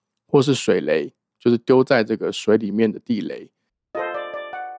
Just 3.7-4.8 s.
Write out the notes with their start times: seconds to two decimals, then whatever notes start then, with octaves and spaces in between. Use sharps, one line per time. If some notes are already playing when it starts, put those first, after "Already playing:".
3.95 F4 A4 C5 D#5
4.14 D5
4.34 D5
4.53 F#5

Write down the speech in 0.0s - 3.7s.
或是水雷，就是丢在这个水里面的地雷，